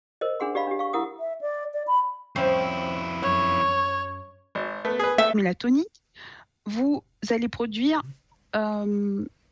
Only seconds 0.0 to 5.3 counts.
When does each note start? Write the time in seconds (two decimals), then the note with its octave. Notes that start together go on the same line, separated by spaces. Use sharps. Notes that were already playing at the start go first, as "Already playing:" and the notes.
0.21 A#4 C5 D#5
0.40 D4 G#4 F#5 C6
0.55 G4 D5 F5 B5
0.67 D4 G4
0.79 F5 C#6
0.93 E4 A#4 F#5 D#6
1.20 E5
1.41 D5
1.74 D5
1.87 B5
2.36 F2 C4 C#4 E4 F5
3.23 F#2 C#5
4.55 G#1
4.85 A3 B3
4.99 G#4 B4
5.18 A3 E5